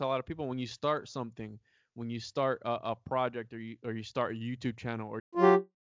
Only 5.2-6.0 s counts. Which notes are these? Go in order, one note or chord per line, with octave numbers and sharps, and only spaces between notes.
F#3 F4 G4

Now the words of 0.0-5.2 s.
to a lot of people when you start something when you start a, a, project or you or you start a YouTube channel or